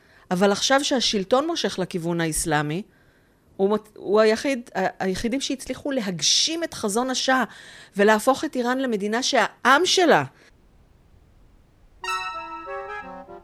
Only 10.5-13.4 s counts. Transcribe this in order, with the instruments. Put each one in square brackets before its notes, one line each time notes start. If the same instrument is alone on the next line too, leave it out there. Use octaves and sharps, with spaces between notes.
[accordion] F#4 [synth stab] A#5 E6
[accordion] E4
G4 C#5
G#4 G5 G#5
F#3 C4
F3 G3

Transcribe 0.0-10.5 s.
אבל עכשיו שהשלטון מושך לכיוון האסלאמי, הוא, הוא היחיד, היחידים שהצליחו להגשים את חזון השעה ולהפוך את איראן למדינה שהעם שלה